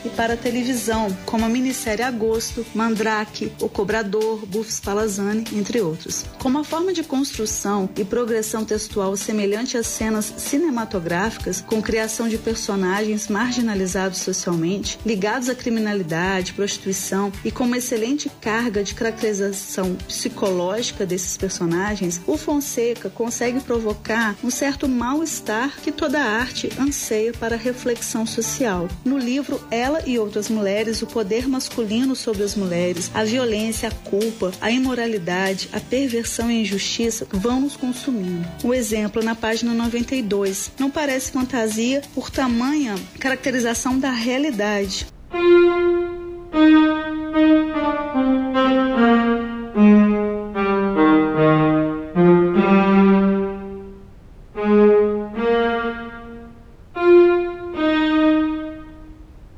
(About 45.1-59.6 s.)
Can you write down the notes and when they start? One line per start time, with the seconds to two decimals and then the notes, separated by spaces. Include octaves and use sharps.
45.34 F4
46.54 D#4
47.33 D#4
47.74 D4
48.14 C4
48.54 C4
48.94 A#3
49.75 G#3
50.55 G3
50.95 D#3
51.35 D#3
52.15 F3
52.55 G3
54.56 G#3
55.35 A#3
56.96 F4
57.77 D#4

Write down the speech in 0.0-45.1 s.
e para a televisão, como a minissérie Agosto, Mandrake, O Cobrador, Buffs Palazani, entre outros. registros. Com uma forma de construção e progressão textual semelhante às cenas cinematográficas, com criação de personagens marginalizados socialmente, ligados à criminalidade, prostituição e com uma excelente carga de caracterização psicológica desses personagens, o Fonseca consegue provocar um certo mal-estar que toda arte anseia para reflexão social. No livro Ela e Outras Mulheres, o poder masculino sobre as mulheres, a violência, a culpa, a imoralidade, a perversão e a injustiça vão nos consumindo. O exemplo na página 92. Não parece fantasia por tamanha caracterização da realidade.